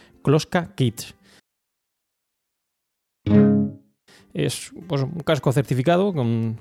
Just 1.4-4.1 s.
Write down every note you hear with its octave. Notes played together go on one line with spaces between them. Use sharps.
G#2 C#3 G#3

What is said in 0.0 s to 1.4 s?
Kloska Kids.